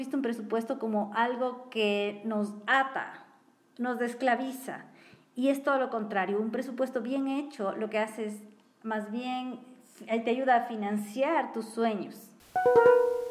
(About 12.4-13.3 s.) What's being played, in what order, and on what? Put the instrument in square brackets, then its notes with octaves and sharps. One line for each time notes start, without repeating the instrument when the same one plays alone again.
[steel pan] F#5
B4
A#4
B4